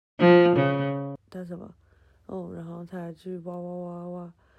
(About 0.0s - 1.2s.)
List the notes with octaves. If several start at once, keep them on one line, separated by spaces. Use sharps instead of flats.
F3
C#3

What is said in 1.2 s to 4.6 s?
他什么？哦，然后他去挖挖挖挖，